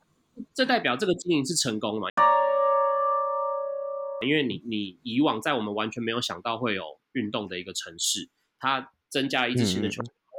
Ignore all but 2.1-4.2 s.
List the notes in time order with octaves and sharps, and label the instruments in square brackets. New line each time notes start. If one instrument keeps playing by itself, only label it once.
[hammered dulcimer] C#5 D5 A#5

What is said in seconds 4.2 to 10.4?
因为你你以往在我们完全没有想到会有运动的一个城市，它增加了一支新的球队，